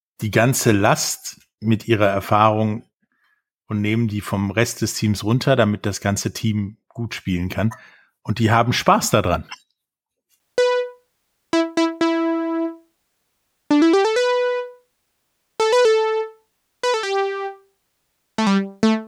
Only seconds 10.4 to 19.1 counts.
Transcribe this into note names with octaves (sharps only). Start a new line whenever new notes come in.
B4
E4
E4
E4
D4
E4
G4
A4
B4
A4
B4
A4
B4
A4
G4
A3
G3
A3